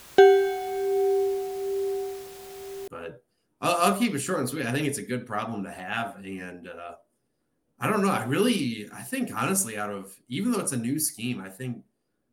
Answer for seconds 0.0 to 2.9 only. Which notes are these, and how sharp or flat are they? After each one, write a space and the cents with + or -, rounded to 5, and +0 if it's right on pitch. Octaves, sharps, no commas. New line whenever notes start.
G4 +0 F#5 +0